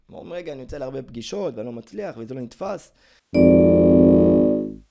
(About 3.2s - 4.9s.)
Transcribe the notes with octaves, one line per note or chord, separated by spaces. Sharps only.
G#1 F2 D5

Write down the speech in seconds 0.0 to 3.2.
הוא אומר, רגע, אני יוצא להרבה פגישות ואני לא מצליח וזה לא נתפס.